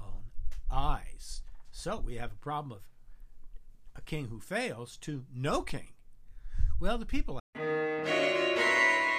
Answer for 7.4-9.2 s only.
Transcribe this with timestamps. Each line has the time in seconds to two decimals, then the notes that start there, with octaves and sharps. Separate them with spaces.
7.54 D#3
8.04 D4 F4 F#4 C#5 D#5 E5
8.54 E4 B4 C#5 A#5 C6